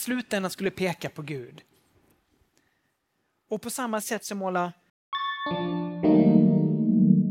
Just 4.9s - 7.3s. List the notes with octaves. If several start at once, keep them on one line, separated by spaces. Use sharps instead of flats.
C#6 A6
F3 D4
D#3 F#3 G3 A3 A#3 D#4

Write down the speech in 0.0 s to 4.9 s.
slutändan skulle peka på Gud. Och på samma sätt så målar